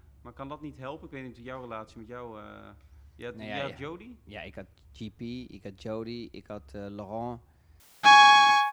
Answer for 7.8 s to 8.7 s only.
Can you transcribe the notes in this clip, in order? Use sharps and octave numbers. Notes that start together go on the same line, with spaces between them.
G#5 C#6